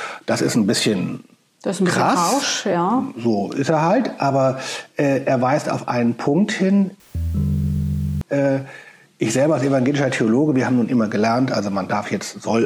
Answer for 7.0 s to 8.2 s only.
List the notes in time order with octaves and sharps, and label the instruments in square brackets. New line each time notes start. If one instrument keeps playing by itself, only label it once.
[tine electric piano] E2
D3 G3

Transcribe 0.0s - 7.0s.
Das ist ein bisschen das ist ein krass. Rausch, ja. So ist er halt, aber äh, er weist auf einen Punkt hin.